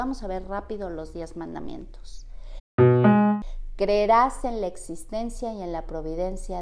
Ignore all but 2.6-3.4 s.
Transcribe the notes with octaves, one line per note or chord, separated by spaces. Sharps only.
B2
G#3